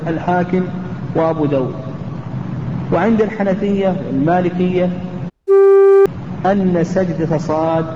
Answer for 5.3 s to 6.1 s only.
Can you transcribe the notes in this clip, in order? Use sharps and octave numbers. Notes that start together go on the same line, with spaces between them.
G4